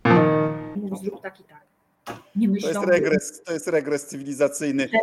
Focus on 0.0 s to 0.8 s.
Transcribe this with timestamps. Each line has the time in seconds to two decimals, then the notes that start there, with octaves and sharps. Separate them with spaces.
0.05 A#2
0.11 F3
0.16 D#3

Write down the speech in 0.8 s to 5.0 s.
mówi zrób tak i tak. Nie myślą, to, jest regres, to jest regres cywilizacyjny.